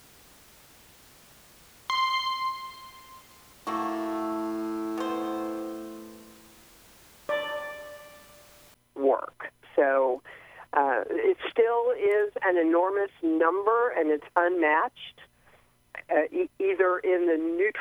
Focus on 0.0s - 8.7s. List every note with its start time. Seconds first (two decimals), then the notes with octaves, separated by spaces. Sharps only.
1.90 C6
3.67 A2 A3 A#3 F#4
4.98 B3 C5
7.29 D5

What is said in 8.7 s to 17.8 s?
work. So uh, it still is an enormous number and it's unmatched, Uh, e- either in the